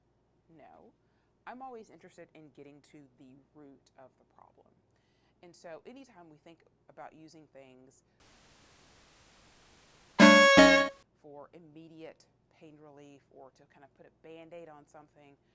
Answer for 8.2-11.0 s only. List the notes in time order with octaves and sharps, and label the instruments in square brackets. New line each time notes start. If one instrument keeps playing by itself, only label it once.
[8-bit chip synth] G3 A3 D4 [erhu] C#5
[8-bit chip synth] B1 C#4 D#5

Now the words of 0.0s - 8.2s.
No. I'm always interested in getting to the root of the problem. And so, anytime we think about using things